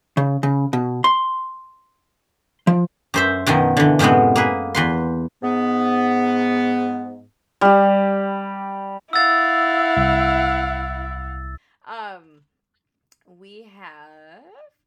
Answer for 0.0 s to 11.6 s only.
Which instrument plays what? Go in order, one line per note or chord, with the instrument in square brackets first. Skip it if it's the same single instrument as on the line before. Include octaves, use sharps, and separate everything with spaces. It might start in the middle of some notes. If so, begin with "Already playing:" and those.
[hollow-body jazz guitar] C#3
C#3
B2
C6
F3
[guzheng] F#2 C5 E5
F#2 B2 D#3 F3
D3 E3
F#2 A2 C3 G#3 B3
A#3 G#4 B4
E2 B4 C6
[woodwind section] G#2 B3
[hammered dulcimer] G3 G4
[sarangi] E4 [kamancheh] F5 F#5 [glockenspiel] E6 A6
[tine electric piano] C2